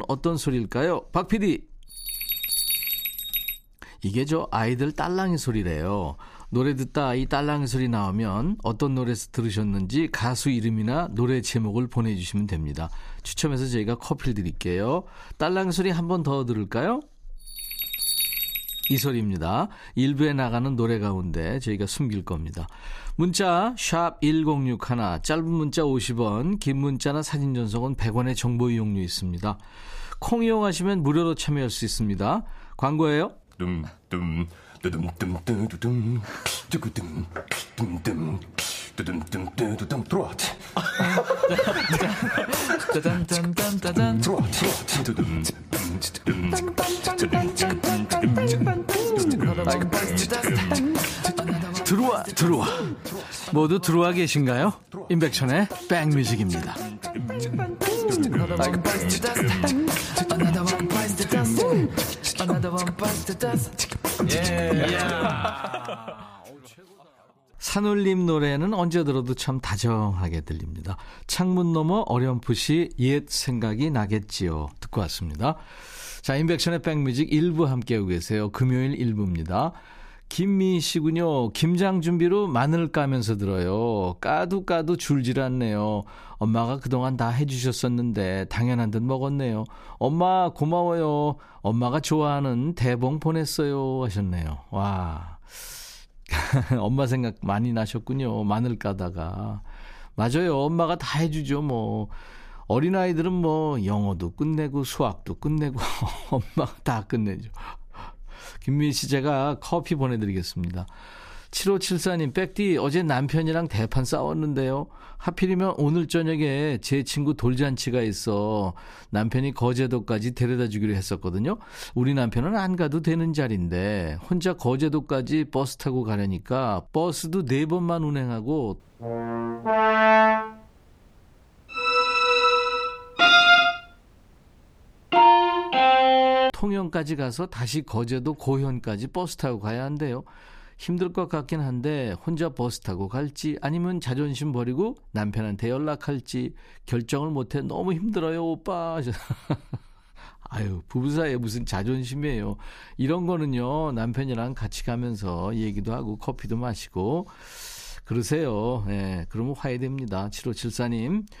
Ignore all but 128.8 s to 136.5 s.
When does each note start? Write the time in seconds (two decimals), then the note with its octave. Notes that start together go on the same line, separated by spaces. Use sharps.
129.01 A#2
129.66 A3
131.75 B4 E6
133.19 F5 D#6
135.13 F4 F5 A#5
135.73 C5 G5